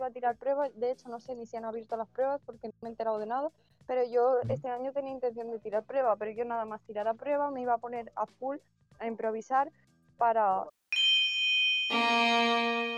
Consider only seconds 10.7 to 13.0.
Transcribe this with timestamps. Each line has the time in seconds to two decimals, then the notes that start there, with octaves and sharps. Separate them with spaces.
10.92 D#7 G7
11.90 A#3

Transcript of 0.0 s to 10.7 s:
iba a tirar pruebas. De hecho, no sé ni si han abierto las pruebas porque no me he enterado de nada. Pero yo este año tenía intención de tirar prueba, pero yo nada más tirar a prueba me iba a poner a full a improvisar para